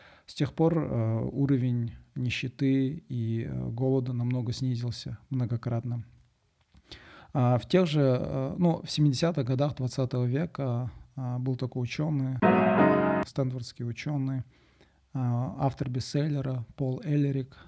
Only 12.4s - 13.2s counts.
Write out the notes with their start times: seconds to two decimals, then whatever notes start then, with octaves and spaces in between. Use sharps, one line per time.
12.42 A#1 G#2 F#3 B3
12.77 F#2 C#3 G#3 D#4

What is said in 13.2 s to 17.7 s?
стэнфордский ученый, а, автор бестселлера Пол Эллерик.